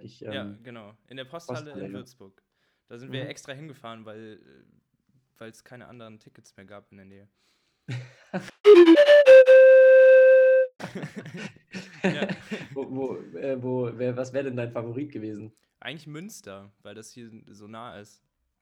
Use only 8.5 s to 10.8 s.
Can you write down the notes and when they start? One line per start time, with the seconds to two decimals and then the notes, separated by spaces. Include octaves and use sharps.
8.65 G#4
8.75 F4
8.86 E4
8.96 D5
9.06 D5
9.26 C5
9.47 C5